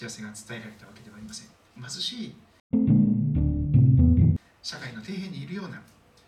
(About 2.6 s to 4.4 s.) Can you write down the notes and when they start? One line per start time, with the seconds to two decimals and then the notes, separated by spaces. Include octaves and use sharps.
2.73 A3 C4
2.87 A#2 D3 G#3 A#3
3.35 D1 D3 D4
3.74 A2 C3
3.97 E2 A#3 B3
4.17 F2 A#2 D#3